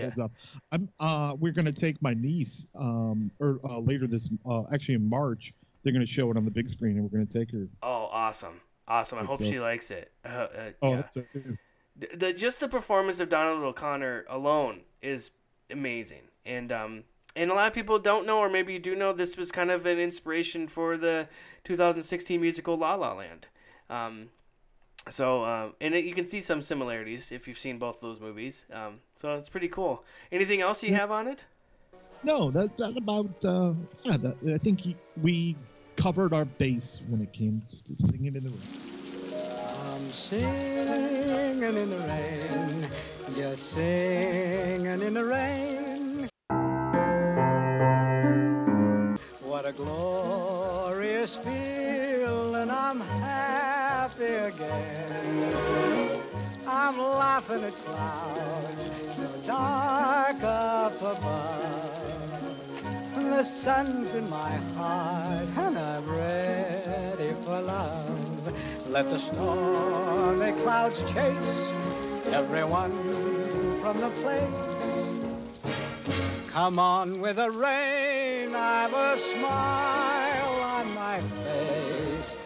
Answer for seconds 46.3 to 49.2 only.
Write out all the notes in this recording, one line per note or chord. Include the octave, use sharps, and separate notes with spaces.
C2
F3
C3
C3
D4
G#2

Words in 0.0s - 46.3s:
holds up. I'm. Uh, we're gonna take my niece. Um, or uh, later this. Uh, actually in March, they're gonna show it on the big screen, and we're gonna take her. Oh, awesome, awesome! I hope a- she likes it. Uh, uh, Oh, yeah. that's a, the, the just the performance of Donald O'Connor alone is amazing, and um, and a lot of people don't know, or maybe you do know, this was kind of an inspiration for the 2016 musical La La Land. Um, so um, and it, you can see some similarities if you've seen both those movies. Um, so it's pretty cool. Anything else you have on it? no, that that about. Uh, yeah, that, I think we covered our base when it came to singing in the rain. I'm singing in the rain, just singing in the rain.